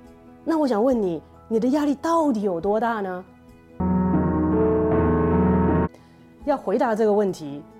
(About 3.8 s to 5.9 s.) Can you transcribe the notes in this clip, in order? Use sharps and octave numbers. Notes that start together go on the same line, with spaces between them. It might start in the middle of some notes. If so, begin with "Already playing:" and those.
Already playing: E2 F#3
D#3
A3
E2
F#3
D#3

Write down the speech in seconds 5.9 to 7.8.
要回答这个问题，